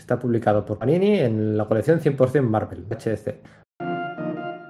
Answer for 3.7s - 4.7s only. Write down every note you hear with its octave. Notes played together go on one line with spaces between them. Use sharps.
D3 F3 C4 F4 F5
D3 F3 A#3 D#4 D#5
F4 F5